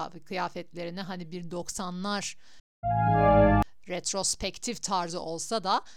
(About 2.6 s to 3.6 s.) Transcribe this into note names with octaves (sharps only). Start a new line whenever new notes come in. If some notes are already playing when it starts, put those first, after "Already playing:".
A1 F5
G#5
F5
G#2 G#3 G#5
D5 F5
A1 A5